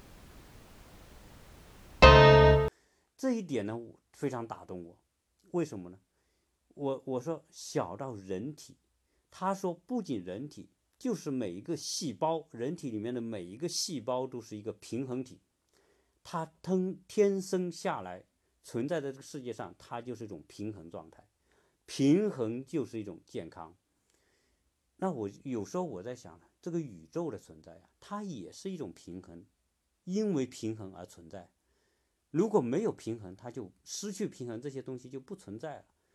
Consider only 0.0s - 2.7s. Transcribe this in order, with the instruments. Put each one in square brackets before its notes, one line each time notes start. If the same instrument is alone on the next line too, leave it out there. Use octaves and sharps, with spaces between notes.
[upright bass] C#2 [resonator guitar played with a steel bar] A3 [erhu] D#4 [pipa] C5 D#5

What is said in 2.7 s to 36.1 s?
这一点呢非常打动我。为什么呢？我我说小到人体，他说不仅人体。就是每一个细胞，人体里面的每一个细胞都是一个平衡体，它天天生下来存在在这个世界上，它就是一种平衡状态。平衡就是一种健康。那我有时候我在想，这个宇宙的存在啊，它也是一种平衡，因为平衡而存在。如果没有平衡，它就失去平衡，这些东西就不存在了。